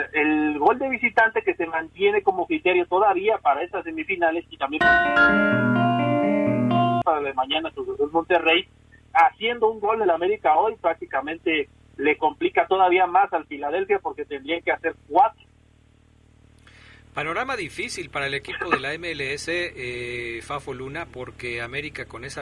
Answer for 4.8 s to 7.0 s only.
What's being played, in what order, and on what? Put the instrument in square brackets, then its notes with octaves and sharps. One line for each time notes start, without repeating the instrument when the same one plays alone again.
[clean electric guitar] F4 [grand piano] F#6 A#6
[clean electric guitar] D4
[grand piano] F6 G#6
[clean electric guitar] G#3
B2
F4
D4
G#3
B2
F4